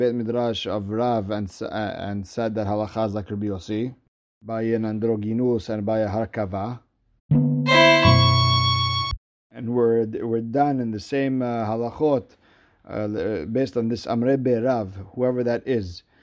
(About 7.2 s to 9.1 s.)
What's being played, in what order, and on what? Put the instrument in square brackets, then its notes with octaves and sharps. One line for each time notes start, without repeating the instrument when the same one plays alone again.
[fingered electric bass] D3 A#3 B3
[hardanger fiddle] E4 C5
[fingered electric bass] F#2 B2 [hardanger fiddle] C#6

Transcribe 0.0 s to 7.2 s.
Beit Midrash of Rav and, uh, and said that halacha is like Rabbi Yossi? By an androgynous and by a harkava.